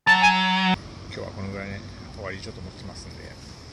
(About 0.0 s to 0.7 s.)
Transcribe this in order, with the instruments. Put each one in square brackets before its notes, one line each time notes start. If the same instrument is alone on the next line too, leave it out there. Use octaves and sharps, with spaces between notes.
[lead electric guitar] F#3 [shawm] A5
[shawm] G#5